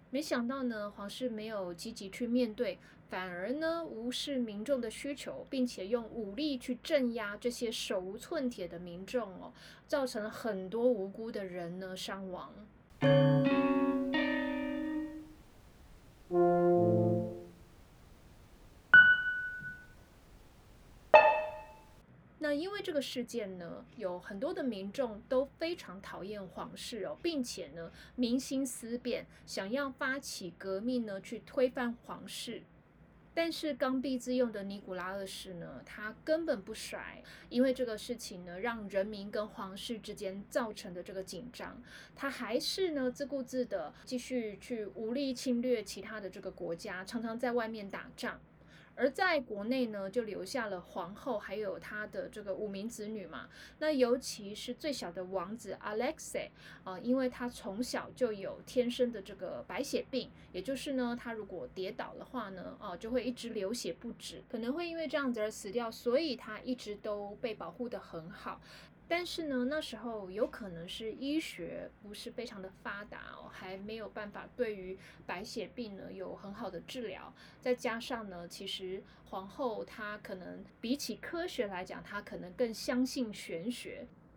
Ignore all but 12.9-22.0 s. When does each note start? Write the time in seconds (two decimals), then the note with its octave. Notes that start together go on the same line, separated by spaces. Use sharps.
13.02 D3 C4 C#5 G#6
13.46 C#4 F#4
14.14 D#4 D5
16.32 F3 F4
16.78 A2
18.94 F#6
21.14 D#5 A5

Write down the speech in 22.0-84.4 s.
那因为这个事件呢，有很多的民众都非常讨厌皇室哦，并且呢，民心思变，想要发起革命呢，去推翻皇室。但是刚愎自用的尼古拉二世呢，他根本不甩，因为这个事情呢，让人民跟皇室之间造成的这个紧张，他还是呢自顾自的继续去武力侵略其他的这个国家，常常在外面打仗。而在国内呢，就留下了皇后，还有他的这个五名子女嘛。那尤其是最小的王子 Alexei 啊，因为他从小就有天生的这个白血病，也就是呢，他如果跌倒的话呢，呃，就会一直流血不止，可能会因为这样子而死掉。所以他一直都被保护的很好。但是呢，那时候有可能是医学不是非常的发达哦，还没有办法对于白血病呢有很好的治疗。再加上呢，其实皇后她可能比起科学来讲，她可能更相信玄学。